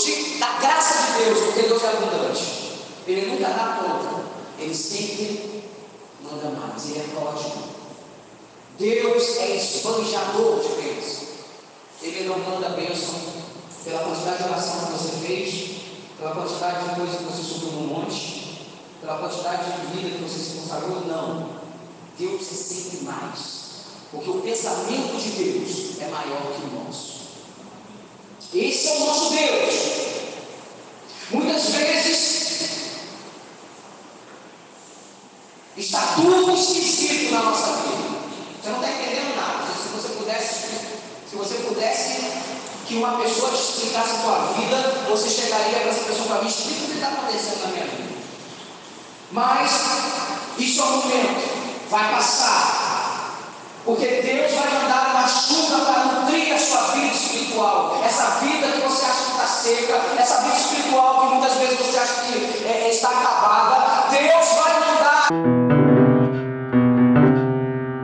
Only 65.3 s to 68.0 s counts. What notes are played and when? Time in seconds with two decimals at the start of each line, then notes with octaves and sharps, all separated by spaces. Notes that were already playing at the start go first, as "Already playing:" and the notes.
Already playing: E3
65.44 B2
65.70 D3
65.78 C3
65.88 B2
65.97 C3
66.73 B2
66.97 B2
67.16 D3
67.23 C3